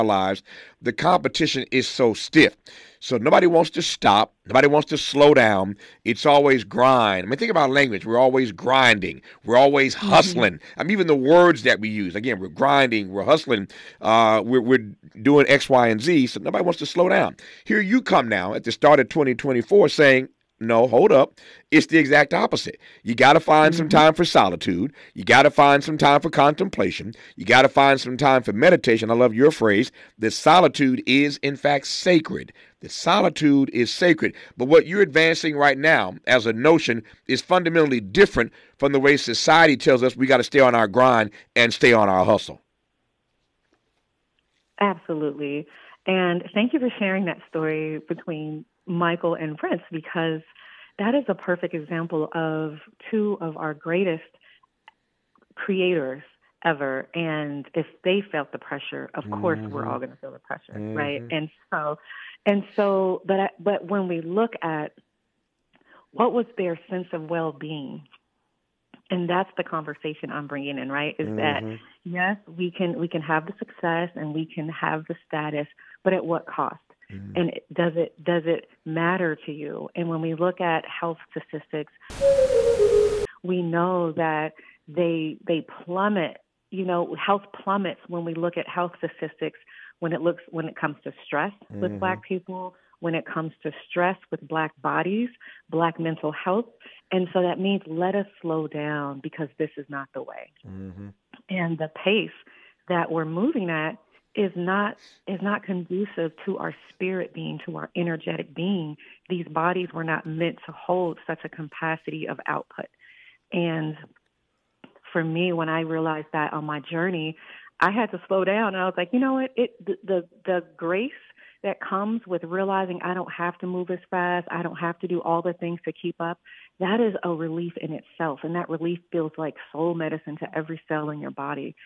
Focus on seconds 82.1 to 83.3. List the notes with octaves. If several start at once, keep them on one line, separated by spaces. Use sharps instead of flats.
C#5
C5
C5
A#4
A#4
G#4
G#4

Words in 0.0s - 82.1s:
lives, the competition is so stiff. So nobody wants to stop. Nobody wants to slow down. It's always grind. I mean, think about language. We're always grinding. We're always mm-hmm. hustling. Mm-hmm. I mean, even the words that we use. Again, we're grinding. We're hustling. Uh, we're, we're doing X, Y, and Z. So nobody wants to slow down. Here you come now at the start of 2024 saying, no, hold up. It's the exact opposite. You got to find mm-hmm. some time for solitude. You got to find some time for contemplation. You got to find some time for meditation. I love your phrase that solitude is, in fact, sacred. That solitude is sacred. But what you're advancing right now as a notion is fundamentally different from the way society tells us we got to stay on our grind and stay on our hustle. Absolutely. And thank you for sharing that story between Michael and Prince because that is a perfect example of two of our greatest creators ever. And if they felt the pressure, of mm-hmm. course we're all going to feel the pressure, mm-hmm. right? And so, and so, but I, but when we look at what was their sense of well-being, and that's the conversation I'm bringing in, right? Is mm-hmm. that yes, we can we can have the success and we can have the status, but at what cost? Mm-hmm. And does it does it matter to you? And when we look at health statistics,